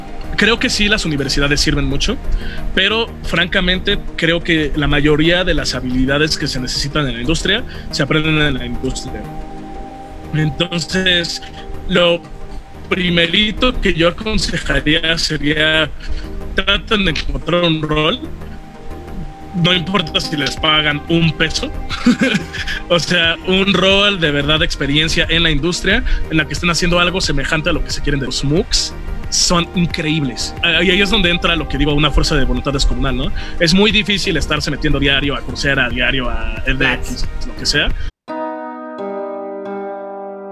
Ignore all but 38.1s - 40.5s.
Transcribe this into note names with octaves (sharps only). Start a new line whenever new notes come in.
B3 D#4
G3
G3